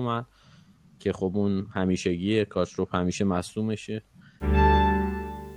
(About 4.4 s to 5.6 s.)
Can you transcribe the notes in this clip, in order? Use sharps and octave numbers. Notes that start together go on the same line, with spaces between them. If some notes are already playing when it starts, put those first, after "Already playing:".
Already playing: D2 D3 G3
A5